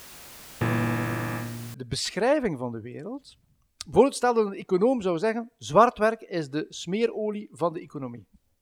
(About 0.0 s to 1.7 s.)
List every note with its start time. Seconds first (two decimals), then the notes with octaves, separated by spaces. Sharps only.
0.61 G1 A#2 E3